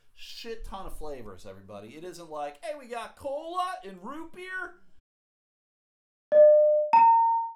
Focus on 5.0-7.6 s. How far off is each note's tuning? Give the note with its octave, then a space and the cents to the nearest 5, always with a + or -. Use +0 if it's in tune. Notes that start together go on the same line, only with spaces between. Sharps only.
D5 +45
A#5 -30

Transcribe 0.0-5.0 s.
shit ton of flavors. Everybody, it isn't like hey, we got cola and root beer